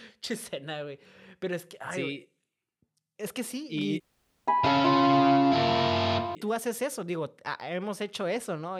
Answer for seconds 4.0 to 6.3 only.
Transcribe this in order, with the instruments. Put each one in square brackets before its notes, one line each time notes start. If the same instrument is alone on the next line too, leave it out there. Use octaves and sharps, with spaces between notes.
[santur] G#5 B5
[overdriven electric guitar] C#3 C#4 [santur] A4 F5
[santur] F4
[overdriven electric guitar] A#3 E4